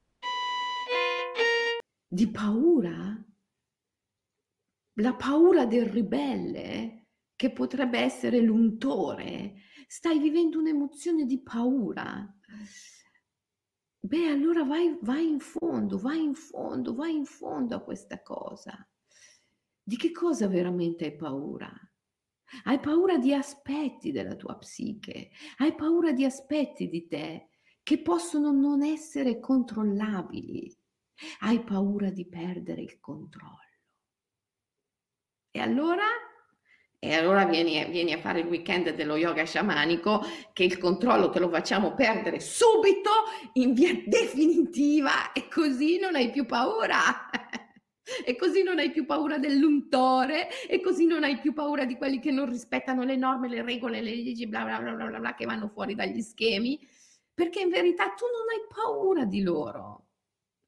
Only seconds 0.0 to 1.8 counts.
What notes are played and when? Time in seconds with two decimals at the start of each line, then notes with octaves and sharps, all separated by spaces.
0.22 B5
0.88 F4 B4
1.34 A#4 A#5